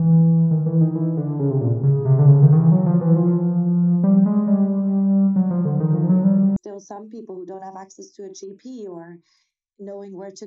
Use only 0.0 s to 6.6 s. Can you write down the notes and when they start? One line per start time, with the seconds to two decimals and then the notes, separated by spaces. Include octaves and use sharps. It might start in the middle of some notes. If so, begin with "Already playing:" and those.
Already playing: E3
0.51 D#3
0.66 E3
0.81 D#3
0.95 E3
1.17 D3
1.39 C#3
1.50 C3
1.61 A#2
1.83 C#3
2.05 C3
2.19 D3
2.28 C#3
2.42 D#3
2.52 D#3
2.57 E3
2.72 F#3
2.86 F3
3.01 E3
3.16 F3
4.04 G3
4.26 G#3
4.47 G3
5.36 F#3
5.50 F3
5.65 D3
5.80 D#3
5.94 F3
6.09 F#3
6.24 G3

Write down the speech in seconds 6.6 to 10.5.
still some people who don't have access to a GP or knowing where to